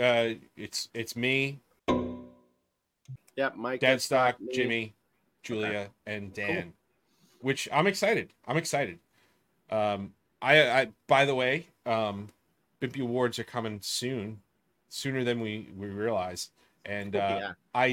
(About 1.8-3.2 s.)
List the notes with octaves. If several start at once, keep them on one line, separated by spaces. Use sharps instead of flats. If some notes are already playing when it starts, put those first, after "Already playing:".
B1 F2 D3 B4 C5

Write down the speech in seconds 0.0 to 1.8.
uh it's it's me,